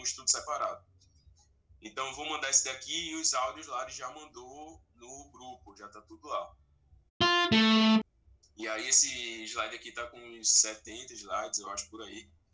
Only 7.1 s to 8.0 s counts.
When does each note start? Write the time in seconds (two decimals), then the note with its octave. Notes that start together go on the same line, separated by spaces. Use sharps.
7.21 F4
7.52 A3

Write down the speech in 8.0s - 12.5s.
E aí, esse slide aqui tá com uns 70 slides, eu acho, por aí.